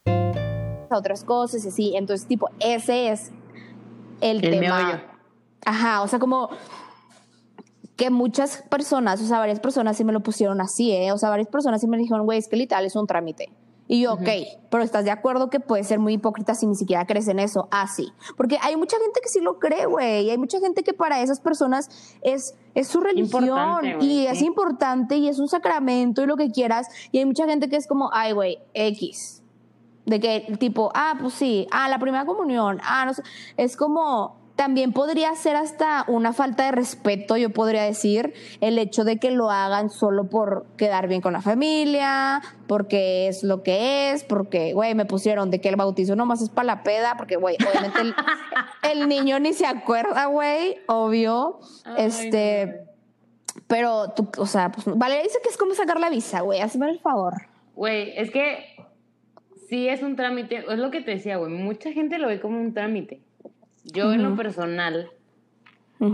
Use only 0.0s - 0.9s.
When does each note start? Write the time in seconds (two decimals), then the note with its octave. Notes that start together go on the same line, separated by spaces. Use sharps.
0.06 G#2 F#3 F4 C5
0.33 A1 D2 D5